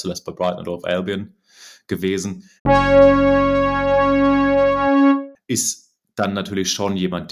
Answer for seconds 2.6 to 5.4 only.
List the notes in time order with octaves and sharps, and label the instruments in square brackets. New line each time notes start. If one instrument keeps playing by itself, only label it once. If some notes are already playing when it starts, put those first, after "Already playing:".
[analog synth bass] F#1 [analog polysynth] C#4 C#5